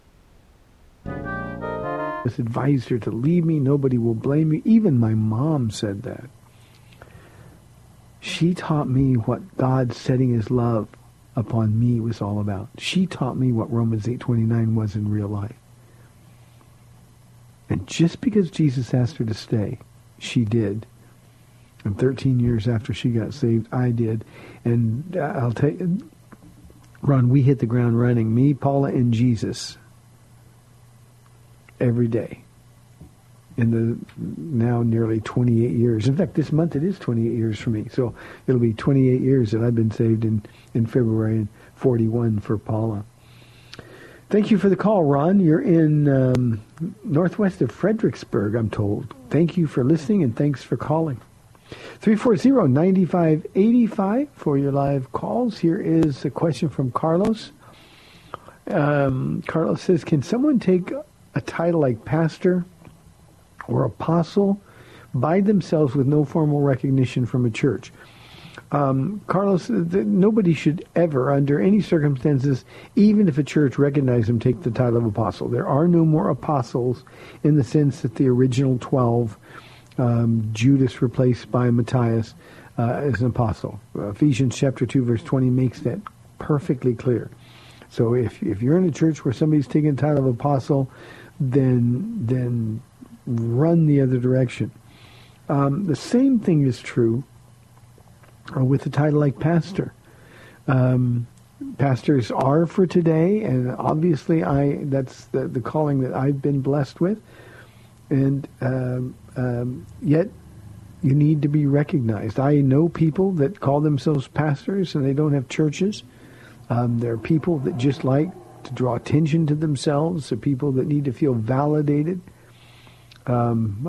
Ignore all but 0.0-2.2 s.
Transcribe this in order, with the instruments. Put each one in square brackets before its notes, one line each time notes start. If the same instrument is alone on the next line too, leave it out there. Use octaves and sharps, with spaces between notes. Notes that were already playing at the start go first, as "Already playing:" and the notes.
[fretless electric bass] F1 D2 [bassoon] C#3 [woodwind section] G3 B3
[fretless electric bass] A#1 [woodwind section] G3 G#3 G4
[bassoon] G3 [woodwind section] A4 C5 D#5 [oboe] A#4
[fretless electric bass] D3 [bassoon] F3 [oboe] F4
[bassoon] D#4 [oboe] F4